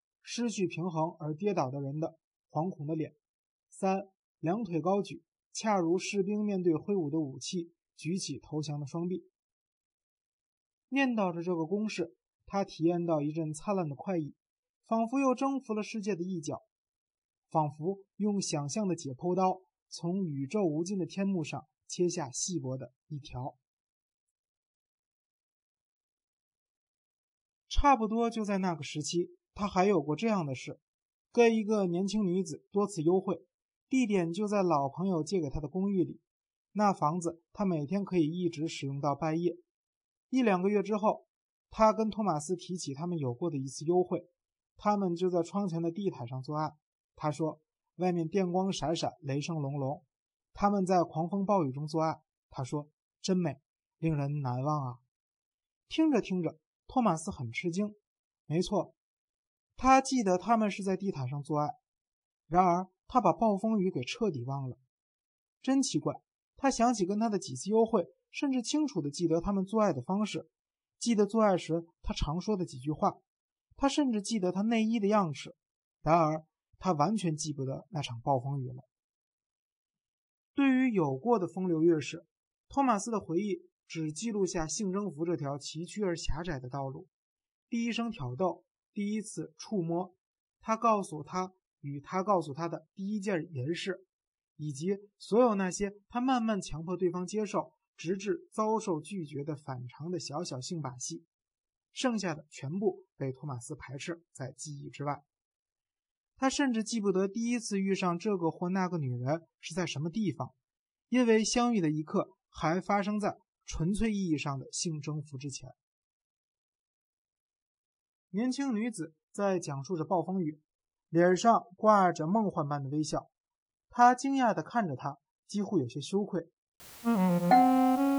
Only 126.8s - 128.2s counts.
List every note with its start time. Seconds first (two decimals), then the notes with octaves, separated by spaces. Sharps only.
127.06 A#3
127.17 F#3
127.29 F3
127.40 F3
127.51 C4 F#5
127.97 C#4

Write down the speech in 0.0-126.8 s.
失去平衡而跌倒的人的惶恐的脸；三、两腿高举，恰如士兵面对挥舞的武器举起投降的双臂。念叨着这个公式。他体验到一阵灿烂的快意，仿佛又征服了世界的一角，仿佛用想象的解剖刀从宇宙无尽的天幕上切下细薄的一条。差不多就在那个时期，他还有过这样的事：跟一个年轻女子多次幽会，地点就在老朋友借给他的公寓里。那房子他每天可以一直使用到半夜。一两个月之后，他跟托马斯提起他们有过的一次幽会，他们就在窗前的地毯上做爱。他说，外面电光闪闪，雷声隆隆，他们在狂风暴雨中做爱。他说，真美，令人难忘啊！听着听着，托马斯很吃惊。没错，他记得他们是在地毯上做爱。然而，他把暴风雨给彻底忘了。真奇怪。他想起跟他的几次幽会，甚至清楚地记得他们做爱的方式，记得做爱时他常说的几句话，他甚至记得他内衣的样式。然而，他完全记不得那场暴风雨了。对于有过的风流乐事，托马斯的回忆只记录下性征服这条崎岖而狭窄的道路。第一声挑逗，第一次触摸，他告诉他与他告诉他的第一件淫事。以及所有那些他慢慢强迫对方接受，直至遭受拒绝的反常的小小性把戏，剩下的全部被托马斯排斥在记忆之外。他甚至记不得第一次遇上这个或那个女人是在什么地方，因为相遇的一刻还发生在纯粹意义上的性征服之前。年轻女子在讲述着暴风雨，脸上挂着梦幻般的微笑。他惊讶地看着他，几乎有些羞愧。